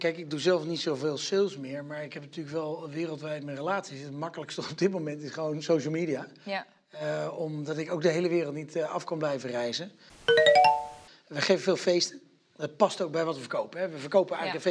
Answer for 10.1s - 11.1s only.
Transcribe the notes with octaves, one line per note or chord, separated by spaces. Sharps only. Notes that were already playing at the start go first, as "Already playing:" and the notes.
A#4
D#5
D5
F#5
A5